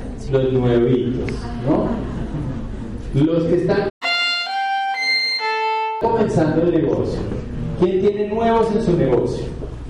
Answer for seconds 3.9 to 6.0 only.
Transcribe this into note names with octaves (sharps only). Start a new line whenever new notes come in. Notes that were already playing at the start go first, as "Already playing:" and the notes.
F5
G5
C7
A4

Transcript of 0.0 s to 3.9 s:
Los nuevitos, ¿no? Los que están